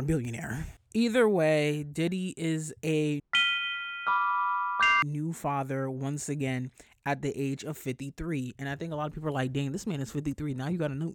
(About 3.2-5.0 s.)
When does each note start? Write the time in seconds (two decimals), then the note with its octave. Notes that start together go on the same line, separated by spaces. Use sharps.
3.33 F6 B6 D#7 G7
4.07 B5 D6 F6
4.80 D6 G6 C7 F7